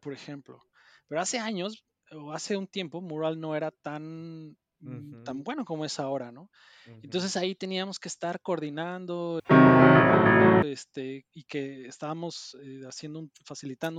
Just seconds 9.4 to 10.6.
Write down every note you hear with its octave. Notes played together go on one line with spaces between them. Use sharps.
C3 D#3 F#3
F2
C3 D#3 F#3
A1
A2 F#3
A1
A2 F#3